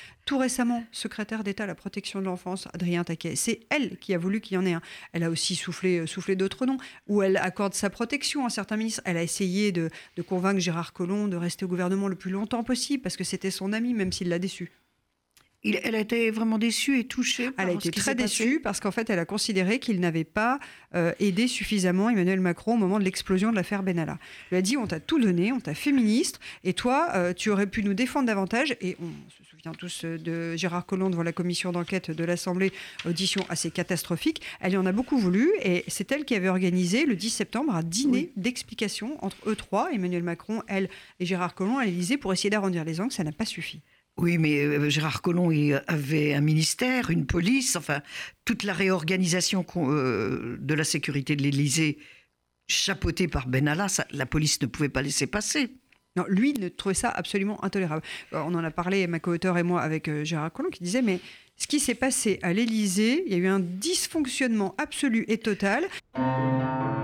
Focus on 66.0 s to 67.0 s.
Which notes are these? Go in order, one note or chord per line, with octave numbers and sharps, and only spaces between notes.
C3 C4
D3
C3
A2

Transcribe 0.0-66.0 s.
Tout récemment, secrétaire d'État à la protection de l'enfance, Adrien Taquet, c'est elle qui a voulu qu'il y en ait un. Elle a aussi soufflé, euh, soufflé d'autres noms, où elle accorde sa protection à certains ministres. Elle a essayé de, de convaincre Gérard Collomb de rester au gouvernement le plus longtemps possible, parce que c'était son ami, même s'il l'a déçu elle a été vraiment déçue et touchée. elle a été très déçue parce qu'en fait, elle a considéré qu'il n'avait pas euh, aidé suffisamment Emmanuel Macron au moment de l'explosion de l'affaire Benalla. Elle lui a dit on t'a tout donné, on t'a fait ministre, et toi, euh, tu aurais pu nous défendre davantage. Et on se souvient tous euh, de Gérard Collomb devant la commission d'enquête de l'Assemblée, audition assez catastrophique. Elle y en a beaucoup voulu, et c'est elle qui avait organisé le 10 septembre un dîner d'explication entre eux trois, Emmanuel Macron, elle et Gérard Collomb à l'Élysée pour essayer d'arrondir les angles. Ça n'a pas suffi. Oui, mais euh, Gérard Collomb avait un ministère, une police, enfin, toute la réorganisation euh, de la sécurité de l'Élysée, chapeautée par Benalla, la police ne pouvait pas laisser passer. Non, lui ne trouvait ça absolument intolérable. Euh, on en a parlé, ma co-auteur et moi, avec Gérard Collomb, qui disait, mais ce qui s'est passé à l'Élysée, il y a eu un dysfonctionnement absolu et total.